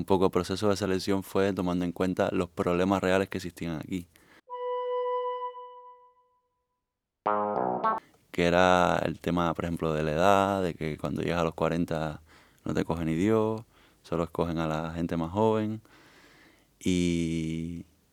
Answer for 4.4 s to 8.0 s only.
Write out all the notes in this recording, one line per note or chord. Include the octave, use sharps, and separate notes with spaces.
B4 B5
G#2
B1
A3